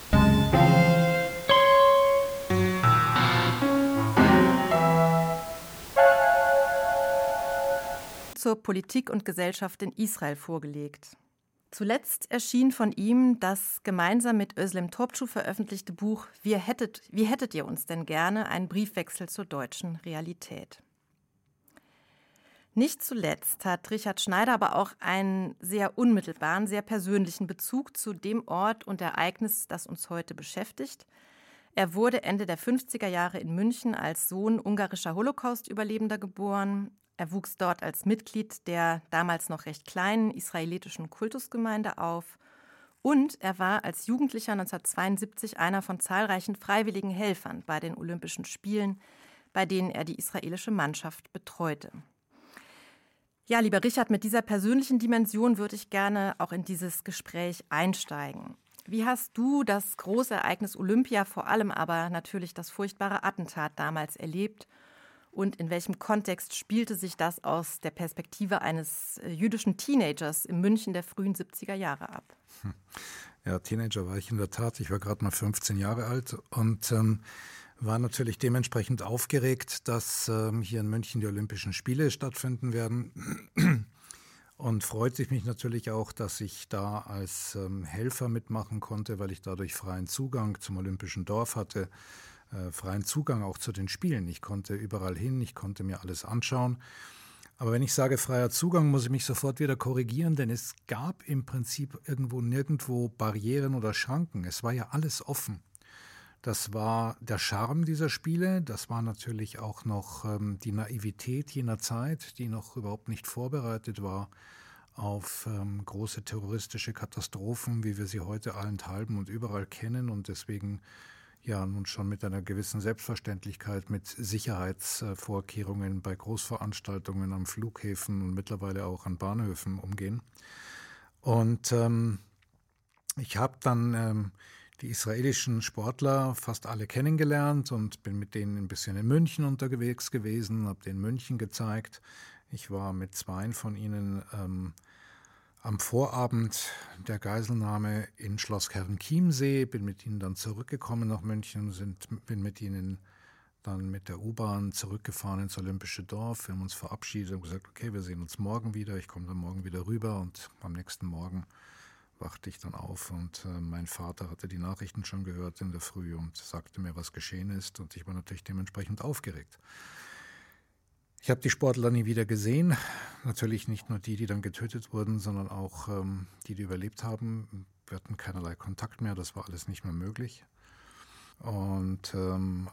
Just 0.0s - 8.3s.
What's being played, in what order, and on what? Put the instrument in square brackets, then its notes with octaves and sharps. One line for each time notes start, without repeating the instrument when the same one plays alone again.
[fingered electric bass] C#2 F#2 C3 [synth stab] G#3 [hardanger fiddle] A5
[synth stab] C#3 F3 C4 [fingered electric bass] E3 [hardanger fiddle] C5 F5
[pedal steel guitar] C#5 C6
[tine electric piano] G2 [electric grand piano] F#3
[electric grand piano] D#2 [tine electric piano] A#2 E6
[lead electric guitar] B2 F3
[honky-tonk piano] C#4
[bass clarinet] A2
[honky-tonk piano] E2 G#2 C3 [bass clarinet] C4
[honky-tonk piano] F#3 [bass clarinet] C4
[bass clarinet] E3 [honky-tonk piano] E5
[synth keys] C#5 E5 F5 G#5 A5 F#6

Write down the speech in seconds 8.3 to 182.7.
zur Politik und Gesellschaft in Israel vorgelegt. Zuletzt erschien von ihm das gemeinsam mit Özlem Topçu veröffentlichte Buch Wie hättet, Wie hättet ihr uns denn gerne? Ein Briefwechsel zur deutschen Realität. Nicht zuletzt hat Richard Schneider aber auch einen sehr unmittelbaren, sehr persönlichen Bezug zu dem Ort und Ereignis, das uns heute beschäftigt. Er wurde Ende der 50er Jahre in München als Sohn ungarischer Holocaust-Überlebender geboren. Er wuchs dort als Mitglied der damals noch recht kleinen israelitischen Kultusgemeinde auf und er war als Jugendlicher 1972 einer von zahlreichen freiwilligen Helfern bei den Olympischen Spielen, bei denen er die israelische Mannschaft betreute. Ja, lieber Richard, mit dieser persönlichen Dimension würde ich gerne auch in dieses Gespräch einsteigen. Wie hast du das große Ereignis Olympia, vor allem aber natürlich das furchtbare Attentat damals erlebt und in welchem Kontext spielte sich das aus der Perspektive eines äh, jüdischen Teenagers im München der frühen 70er Jahre ab? Hm. Ja, Teenager war ich in der Tat. Ich war gerade mal 15 Jahre alt und ähm, war natürlich dementsprechend aufgeregt, dass ähm, hier in München die Olympischen Spiele stattfinden werden. Und freut sich mich natürlich auch, dass ich da als ähm, Helfer mitmachen konnte, weil ich dadurch freien Zugang zum Olympischen Dorf hatte äh, freien Zugang auch zu den Spielen. Ich konnte überall hin, ich konnte mir alles anschauen. Aber wenn ich sage freier Zugang, muss ich mich sofort wieder korrigieren, denn es gab im Prinzip irgendwo nirgendwo Barrieren oder Schranken. Es war ja alles offen. Das war der Charme dieser Spiele. Das war natürlich auch noch ähm, die Naivität jener Zeit, die noch überhaupt nicht vorbereitet war auf ähm, große terroristische Katastrophen, wie wir sie heute allenthalben und überall kennen und deswegen ja nun schon mit einer gewissen Selbstverständlichkeit mit Sicherheitsvorkehrungen bei Großveranstaltungen am Flughäfen und mittlerweile auch an Bahnhöfen umgehen. Und ähm, ich habe dann ähm, die israelischen Sportler fast alle kennengelernt und bin mit denen ein bisschen in München unterwegs gewesen, habe denen München gezeigt. Ich war mit zwei von ihnen ähm, am Vorabend der Geiselnahme in Schloss Herrenchiemsee, bin mit ihnen dann zurückgekommen nach München, sind, bin mit ihnen dann mit der U-Bahn zurückgefahren ins Olympische Dorf. Wir haben uns verabschiedet und gesagt, okay, wir sehen uns morgen wieder. Ich komme dann morgen wieder rüber und am nächsten Morgen wachte ich dann auf und äh, mein Vater hatte die Nachrichten schon gehört in der Früh und sagte mir, was geschehen ist und ich war natürlich dementsprechend aufgeregt. Ich habe die Sportler nie wieder gesehen. Natürlich nicht nur die, die dann getötet wurden, sondern auch ähm, die, die überlebt haben. Wir hatten keinerlei Kontakt mehr, das war alles nicht mehr möglich. Und ähm,